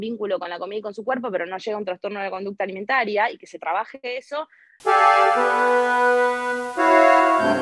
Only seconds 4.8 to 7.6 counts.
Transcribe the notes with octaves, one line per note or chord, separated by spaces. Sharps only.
G4 A4 D5 F5 G#5
B3 B4
E4 F#4 C#5 F5
G2 C3 A3 G6